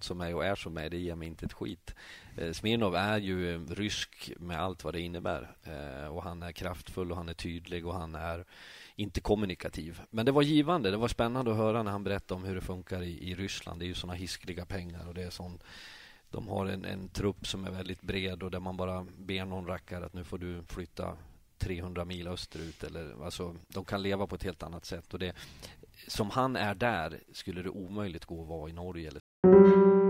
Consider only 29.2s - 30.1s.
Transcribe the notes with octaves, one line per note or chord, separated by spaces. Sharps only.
F#3
G3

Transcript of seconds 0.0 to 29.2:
som mig och är som mig, det ger mig inte ett skit. Eh, Smirnov är ju eh, rysk med allt vad det innebär. Eh, och han är kraftfull och han är tydlig och han är inte kommunikativ. Men det var givande. Det var spännande att höra när han berättade om hur det funkar i, i Ryssland. Det är ju sådana hiskliga pengar och det är sån de har en, en trupp som är väldigt bred och där man bara ber någon rackare att nu får du flytta 300 mil österut. Eller, alltså, de kan leva på ett helt annat sätt. Och det, som han är där skulle det omöjligt gå att vara i Norge eller